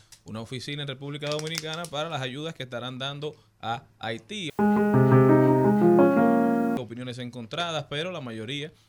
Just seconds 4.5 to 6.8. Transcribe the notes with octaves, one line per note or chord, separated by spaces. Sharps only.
G#3
G#3
C3
C3
D#4
D#4
G#3
F3
C#4
A#3